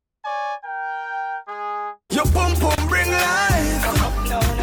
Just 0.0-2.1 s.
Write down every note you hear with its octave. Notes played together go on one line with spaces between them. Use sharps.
C#5 D5 G#5
A#4 G5
G#3 G#4